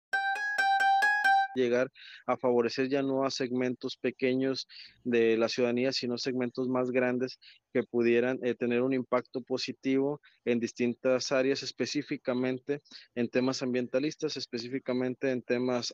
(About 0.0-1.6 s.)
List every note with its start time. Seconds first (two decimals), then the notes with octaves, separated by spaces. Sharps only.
0.13 G5
0.35 G#5
0.58 G5
0.80 G5
1.02 G#5
1.24 G5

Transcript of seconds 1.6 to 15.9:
llegar a favorecer ya no a segmentos pequeños de la ciudadanía sino segmentos más grandes que pudieran eh, tener un impacto positivo en distintas áreas específicamente en temas ambientalistas específicamente en temas